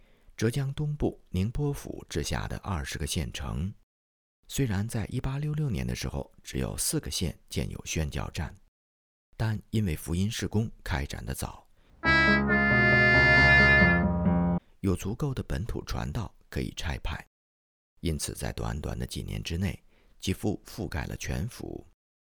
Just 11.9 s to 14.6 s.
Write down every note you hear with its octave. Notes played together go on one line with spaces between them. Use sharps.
C#2 E4
G#3
G#3 F4
B2
B2
C#2
C#2
G#3
F2
F2
F2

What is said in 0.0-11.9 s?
浙江东部宁波府治下的二十个县城，虽然在1866年的时候只有四个县建有宣教站，但因为福音施工开展的早。